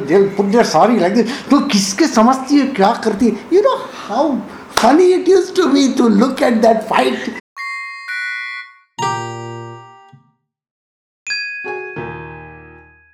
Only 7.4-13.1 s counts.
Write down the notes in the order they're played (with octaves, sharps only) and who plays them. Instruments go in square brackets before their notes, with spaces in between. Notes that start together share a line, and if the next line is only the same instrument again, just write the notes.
[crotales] C#6 A#6 C7
F#6 A#6 B6 D7
[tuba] A#2 [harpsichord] G4 A#5
[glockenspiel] G#6 D#7
[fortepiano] F#4 G#4 G#5
D#2 A#2 D#3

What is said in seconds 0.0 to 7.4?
they'll put their sorry like this. तो किसके समझती है क्या करती है You know how funny it used to be to look at that fight